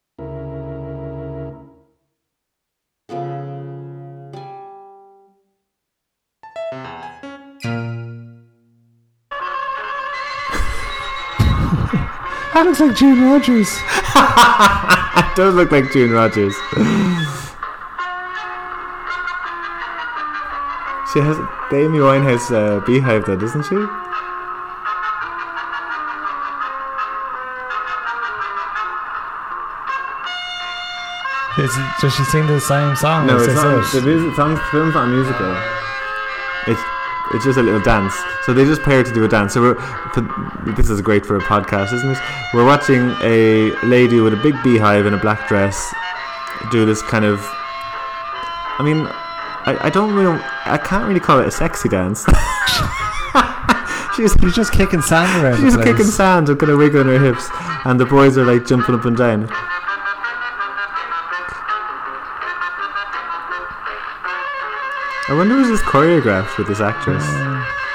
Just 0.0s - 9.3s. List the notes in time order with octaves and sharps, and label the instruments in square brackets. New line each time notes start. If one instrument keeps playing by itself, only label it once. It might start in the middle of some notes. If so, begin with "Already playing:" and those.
[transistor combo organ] D2 C#3 E4 A#4
[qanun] C#3 F3 B3 A4
G3 G#5
[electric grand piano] A5
E5
C3
E2
G#5
C#4
[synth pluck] A#2 F6 B6 D7 D#7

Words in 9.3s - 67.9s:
That looks like June Rogers. It does look like June Rogers. she has the Amy Winehouse uh, beehive, though, doesn't she? Is does she sing the same song? No, it's not. The music, song, film's not a musical. It's just a little dance. So they just pair to do a dance. So we're, this is great for a podcast, isn't it? We're watching a lady with a big beehive and a black dress do this kind of. I mean, I, I don't really, I can't really call it a sexy dance. she's She's just kicking sand around she's kicking sand and kind of wiggling her hips, and the boys are like jumping up and down. I wonder was this choreographed with this actress?